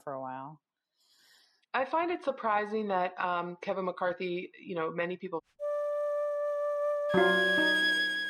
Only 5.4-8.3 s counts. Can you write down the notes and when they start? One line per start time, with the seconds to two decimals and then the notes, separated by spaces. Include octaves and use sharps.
5.60 D5
7.14 F#3 F4 G#6
7.58 D#4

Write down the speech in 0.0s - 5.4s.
for a while. I find it surprising that um, Kevin McCarthy, you know, many people